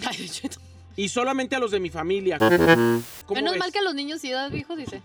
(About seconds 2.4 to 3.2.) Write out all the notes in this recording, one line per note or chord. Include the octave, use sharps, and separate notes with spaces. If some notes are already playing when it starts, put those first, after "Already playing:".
A2
F3
E2
E3
A#2